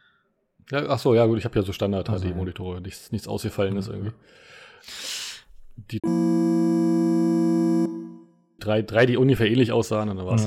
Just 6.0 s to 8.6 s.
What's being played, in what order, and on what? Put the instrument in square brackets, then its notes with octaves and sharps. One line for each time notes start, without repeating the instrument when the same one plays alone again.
[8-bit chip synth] F3 A#3 E4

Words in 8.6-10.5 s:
drei, drei, die ungefähr ähnlich aussahen, und dann war es Ja.